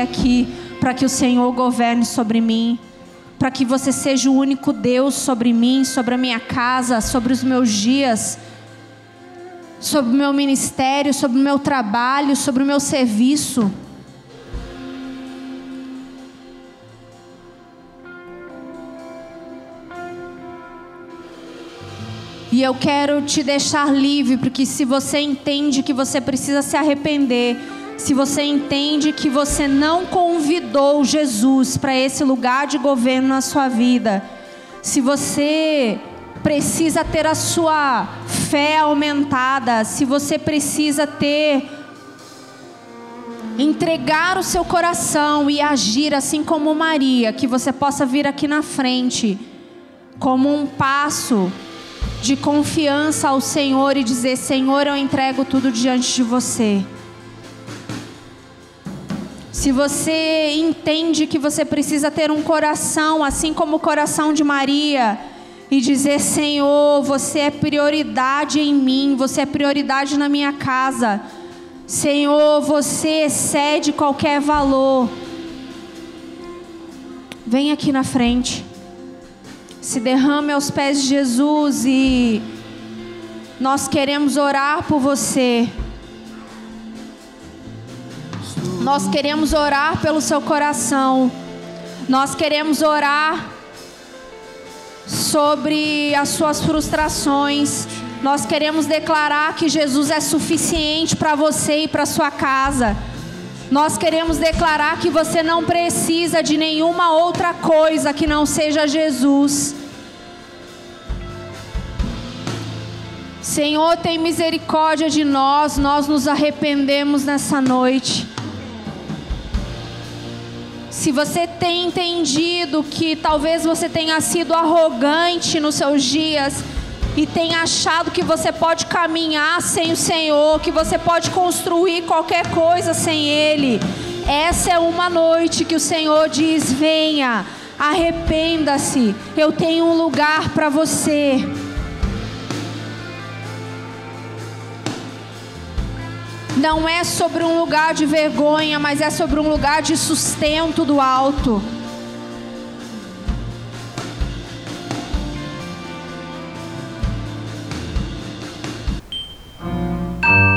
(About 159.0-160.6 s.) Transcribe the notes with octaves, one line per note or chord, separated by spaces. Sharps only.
G7
B1 F3
G2 A#5 G6 E7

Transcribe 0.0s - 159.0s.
aqui, para que o Senhor governe sobre mim, para que você seja o único Deus sobre mim, sobre a minha casa, sobre os meus dias sobre o meu ministério, sobre o meu trabalho, sobre o meu serviço. E eu quero te deixar livre, porque se você entende que você precisa se arrepender, se você entende que você não convidou Jesus para esse lugar de governo na sua vida, se você precisa ter a sua fé aumentada, se você precisa ter entregar o seu coração e agir assim como Maria, que você possa vir aqui na frente como um passo de confiança ao Senhor e dizer: Senhor, eu entrego tudo diante de você. Se você entende que você precisa ter um coração, assim como o coração de Maria, e dizer: Senhor, você é prioridade em mim, você é prioridade na minha casa. Senhor, você excede qualquer valor. Vem aqui na frente. Se derrame aos pés de Jesus e nós queremos orar por você. Nós queremos orar pelo seu coração. Nós queremos orar sobre as suas frustrações. Nós queremos declarar que Jesus é suficiente para você e para sua casa. Nós queremos declarar que você não precisa de nenhuma outra coisa que não seja Jesus. Senhor, tem misericórdia de nós, nós nos arrependemos nessa noite. Se você tem entendido que talvez você tenha sido arrogante nos seus dias e tenha achado que você pode caminhar sem o Senhor, que você pode construir qualquer coisa sem Ele, essa é uma noite que o Senhor diz: venha, arrependa-se, eu tenho um lugar para você. Não é sobre um lugar de vergonha, mas é sobre um lugar de sustento do alto.